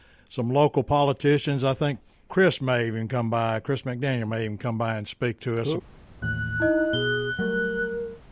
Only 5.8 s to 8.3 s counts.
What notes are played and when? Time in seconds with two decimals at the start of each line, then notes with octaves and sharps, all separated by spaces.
6.22 A1 D#2 A2 F#6
6.60 D#4 E4 D#5
6.93 B2 G#4 G7
7.39 F#3 G3 A3 A#4